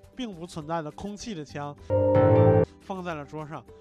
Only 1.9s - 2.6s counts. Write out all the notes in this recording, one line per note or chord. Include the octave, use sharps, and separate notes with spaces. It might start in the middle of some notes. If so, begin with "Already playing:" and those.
Already playing: G2 A#4 C5 D5
A1 A4
G4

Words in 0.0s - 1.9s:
并不存在的空气的枪